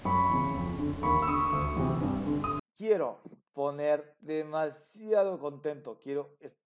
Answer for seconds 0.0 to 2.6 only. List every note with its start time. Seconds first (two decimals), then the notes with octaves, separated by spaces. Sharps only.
0.05 F#2 B5 C#6
0.30 C#3 E3
0.55 F2
0.79 D3
1.03 D#2 B5 C#6
1.22 E6
1.28 D3 C#6 D#6
1.53 D2
1.76 C3 E3
2.01 G2
2.26 D3
2.44 D#6